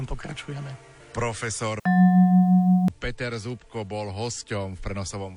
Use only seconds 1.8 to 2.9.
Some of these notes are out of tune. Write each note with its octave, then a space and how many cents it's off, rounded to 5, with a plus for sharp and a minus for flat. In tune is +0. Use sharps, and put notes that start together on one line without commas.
F#3 -25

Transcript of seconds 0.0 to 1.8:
len pokračujeme. Profesor